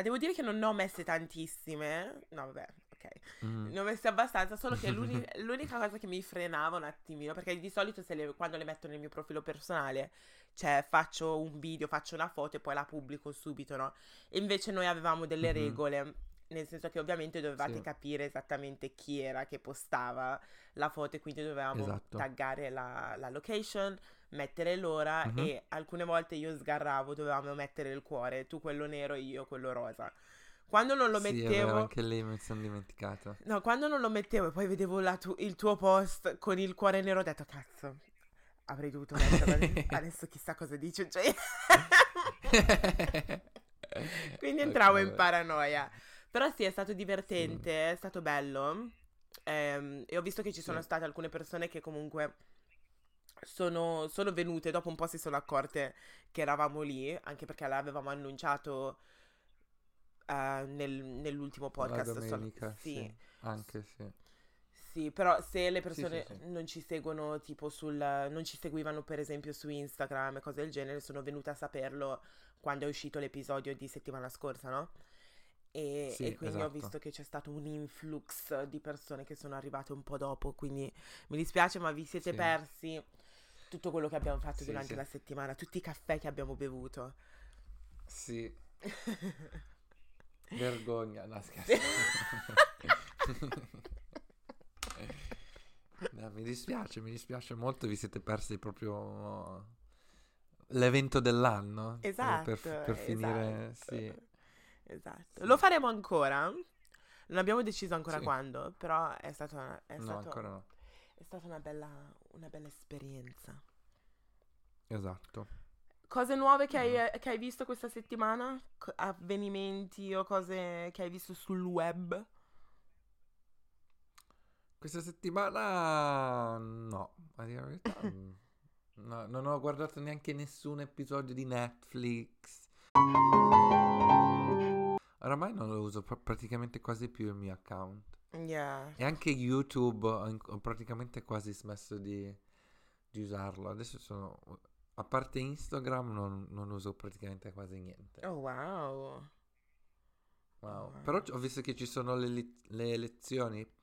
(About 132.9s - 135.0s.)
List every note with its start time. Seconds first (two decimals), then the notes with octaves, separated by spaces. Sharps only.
132.95 C#3 B5 C#6
133.14 A#5 C6
133.33 G#3 A#5 C6
133.52 A5 B5
133.71 G#3 G5 A5
134.00 A#5
134.09 C#3 G5 A5
134.48 G3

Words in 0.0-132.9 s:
Devo dire che non ne ho messe tantissime. No, vabbè, ok. Mm. Ne ho messe abbastanza, solo che l'uni- l'unica cosa che mi frenava un attimino, perché di solito se le- quando le metto nel mio profilo personale, cioè faccio un video, faccio una foto e poi la pubblico subito, no? E invece noi avevamo delle Mhm. regole, nel senso che ovviamente dovevate Sì. capire esattamente chi era che postava la foto e quindi dovevamo Esatto. taggare la, la location, mettere l'ora Mhm. e alcune volte io sgarravo, dovevamo mettere il cuore, tu quello nero e io quello rosa. Quando non lo Sì, mettevo... anche lì mi sono dimenticato. No, quando non lo mettevo e poi vedevo tu- il tuo post con il cuore nero, ho detto, cazzo, avrei dovuto metterlo. adesso chissà cosa dice. Cioè... Quindi entravo Ok, in paranoia. Però sì, è stato divertente, è stato bello. Ehm, e ho visto che ci sono Sì. state alcune persone che comunque sono, sono venute, dopo un po' si sono accorte che eravamo lì, anche perché l'avevamo annunciato eh, nel- nell'ultimo La podcast. solo- domenica, sì. sì. Anche sì. Sì, però se le persone sì, sì. non ci seguono tipo sul, non ci seguivano per esempio su Instagram e cose del genere, sono venute a saperlo quando è uscito l'episodio di settimana scorsa, no? E, Sì, e quindi ho esatto. visto che c'è stato un influx di persone che sono arrivate un po' dopo, quindi mi dispiace, ma vi siete Sì. persi tutto quello che abbiamo fatto Sì, durante sì. la settimana, tutti i caffè che abbiamo bevuto. Sì. Vergogna, no scherzo. No, mi dispiace, mi dispiace molto, vi siete persi proprio l'evento dell'anno. Esatto, Per, per finire, esatto. sì. Esatto. Lo faremo ancora. Non abbiamo deciso ancora Sì. quando, però è stato, una- è No, stato- ancora no. è stata una bella, una bella esperienza. Esatto. Cose nuove che hai, che hai visto questa settimana? Avvenimenti o cose che hai visto sul web? Questa settimana no, a dire la verità. no, non ho guardato neanche nessun episodio di Netflix.